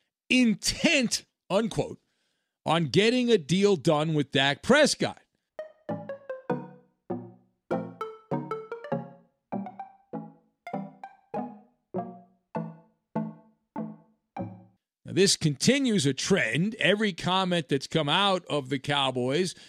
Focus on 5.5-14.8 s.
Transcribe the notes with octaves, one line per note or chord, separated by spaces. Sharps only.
D#5
A2 E3 G#3 C#4 D5
C#5
C5
D3 F#3 B3 D#4 B4
A#2 F#3 B3
A#2 F3 A3 C4 A#4
A4
D3 F#3 B3 D#4
A4
A#4
D5
C#3 F3 A#3 C#4 C#5
B2 G3 A#3 C#4 G5
F#5
G5
E3 A3 C#4
F5
E3 G3 C4 F#5
G5
D#3 G#3 B3 G#5
B2 F#3 A#3
E3 A3 D4 A5
E3 A3 D4
E3 A3 D4
A2 F#3 B3 D4 G5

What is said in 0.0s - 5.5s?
intent, unquote, on getting a deal done with Dak Prescott.